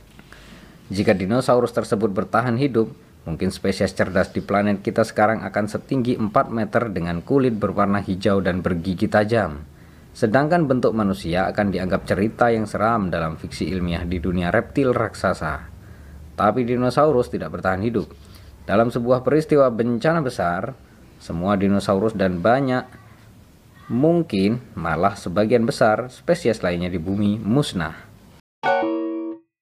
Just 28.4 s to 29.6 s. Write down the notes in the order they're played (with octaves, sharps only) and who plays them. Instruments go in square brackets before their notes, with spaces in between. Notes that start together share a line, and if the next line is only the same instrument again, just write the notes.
[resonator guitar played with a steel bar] A#3 A#4 C#5 [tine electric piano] F#5 G5 A5
[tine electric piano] E4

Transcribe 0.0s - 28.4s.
Jika dinosaurus tersebut bertahan hidup, mungkin spesies cerdas di planet kita sekarang akan setinggi 4 meter dengan kulit berwarna hijau dan bergigi tajam. Sedangkan bentuk manusia akan dianggap cerita yang seram dalam fiksi ilmiah di dunia reptil raksasa. Tapi dinosaurus tidak bertahan hidup. Dalam sebuah peristiwa bencana besar, semua dinosaurus dan banyak mungkin malah sebagian besar spesies lainnya di bumi musnah.